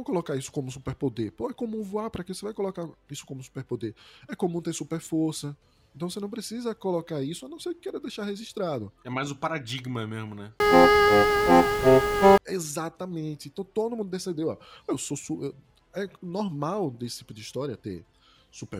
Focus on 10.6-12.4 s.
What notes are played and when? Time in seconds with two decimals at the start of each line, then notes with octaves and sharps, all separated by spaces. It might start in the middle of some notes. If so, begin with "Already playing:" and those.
Already playing: G#4
10.71 F3 C4
11.09 G#2
11.47 F3 C4
11.84 C3 G#4
12.22 G3